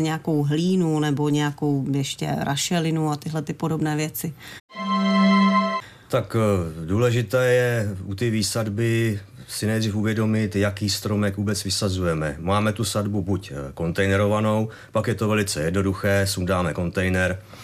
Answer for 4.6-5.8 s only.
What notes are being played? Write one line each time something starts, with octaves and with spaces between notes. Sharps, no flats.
G3 E5 C6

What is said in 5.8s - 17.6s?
Tak eh, důležité je u té výsadby si nejdřív uvědomit, jaký stromek vůbec vysazujeme. Máme tu sadbu buď eh, kontejnerovanou, pak je to velice jednoduché, sundáme kontejner,